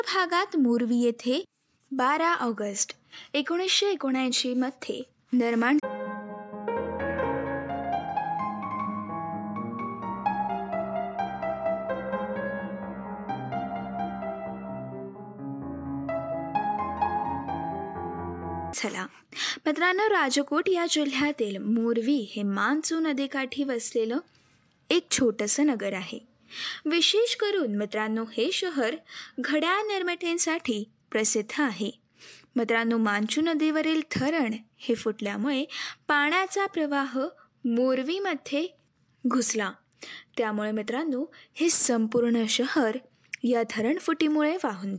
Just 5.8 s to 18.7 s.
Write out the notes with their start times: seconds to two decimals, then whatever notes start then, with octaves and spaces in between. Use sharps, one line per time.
5.83 G#3 C5
6.06 G#3
6.29 G#3
6.53 G#3
6.68 A#4
6.76 E2 C5
6.99 E2 C#5
7.18 C5
7.23 C#3 A#4
7.46 C#3 C#5
7.69 G#3 F5
7.84 F5
7.92 E3 G5
8.09 G5
8.16 E3 G#5
8.39 G#2 C6
8.63 G#2 C#6
8.71 C6
8.79 C#6
8.86 G#2
9.09 E3
9.33 G#2
9.56 A#2 C#6
9.79 G3 C#6
10.02 C2 A#5
10.25 C2 G#5
10.49 G3 F5
10.72 C2 E5
10.96 G3 F5
11.19 C2 G5
11.42 C2 E5
11.66 C2 E5
11.89 C2 C5
12.12 G#3 C5
12.35 C2 C#5
12.59 C2
12.82 C2
13.06 G#3
13.29 C3 G5
13.52 C2 F5
13.75 C2 F5
13.98 C2 G5
14.22 G3 E5
14.46 C2
14.69 C3
14.92 G3
15.15 G#3
15.38 C#3
15.62 E2
15.85 C#3
16.08 C#3 E5
16.32 E3
16.55 G#3 G#5
16.78 E2 C6
16.97 A#5
17.01 F2 G#5
17.25 C#3 A#5
17.48 E3 G5
17.71 G3
17.95 F2
18.18 F2
18.42 E3